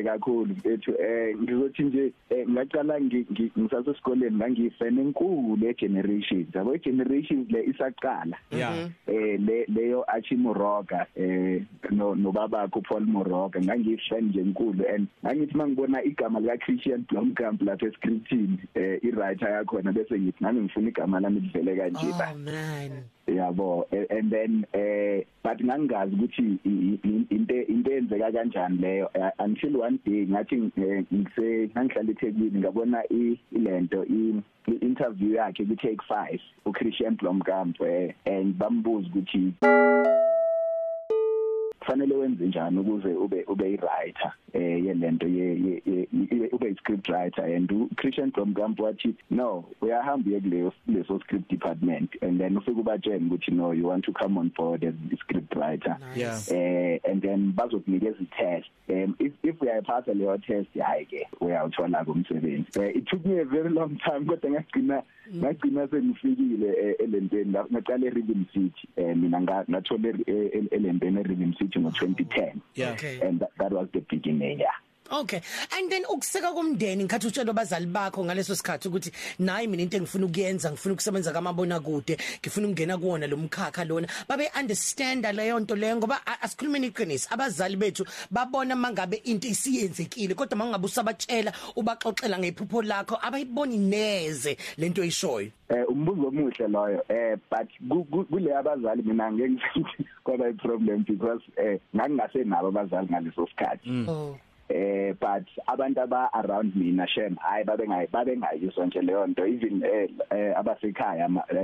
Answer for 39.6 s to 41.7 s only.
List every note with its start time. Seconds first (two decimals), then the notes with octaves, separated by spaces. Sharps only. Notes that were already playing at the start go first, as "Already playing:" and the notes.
39.62 B3 G#4 D5 G#5 F6 B6
40.05 E5
41.10 A4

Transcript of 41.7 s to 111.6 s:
kufanele wenze njani ukuze ube ube i writer eh yelento ye ube script writer and uChristian Blomkamp wathi no uyahamba uye kuleso script department and then ufike ubatshela ukuthi no you want to come on board as a script writer yeah. Eh and then bazokunikeza i-test. Um if if uyayiphatha leyo test hayi ke uyawuthola kumsebenzi uh, it took me a very long time kodwa ngagcina ngagcina sengifikile. Elenteni la ngaqala eRhythm City eh mina ngathola elenteni eRhythm City ngo2010 yeah. Okay. And that, that was the beginning yeah. Okay. And then ukuseka komndeni ngikhathi utshela abazali bakho ngaleso sikhathi ukuthi nayi mina into engifuna ukuyenza ngifuna ukusebenza kamabona kude ngifuna ukungena kuona lo mkhakha lona. Babe understand leyo nto leyo ngoba asikhulumeni iqiniso abazali bethu babona mangabe into isiyenzekile kodwa mangabe usabatshela ubaxoxela ngephupho lakho abayiboni neze lento eyishoyo eh umbuzo omuhle loyo. Eh but kule abazali mina ngeke ngithi kwaba i problem because eh ngangingase nabo abazali ngaleso sikhathi. Oh. Eh but abantu aba around mina shem hayi babe ngayi babe ngayiswa nje leyo nto. Even eh abasekhaya